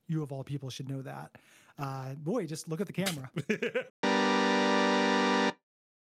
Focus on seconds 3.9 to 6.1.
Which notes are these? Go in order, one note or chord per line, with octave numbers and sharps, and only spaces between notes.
G3 B3 D4 A#4